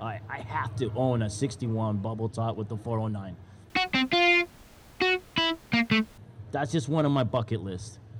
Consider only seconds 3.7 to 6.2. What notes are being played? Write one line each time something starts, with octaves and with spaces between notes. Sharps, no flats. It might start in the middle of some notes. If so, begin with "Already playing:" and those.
F#4
C4
F4
F#4
E4
A#3
A3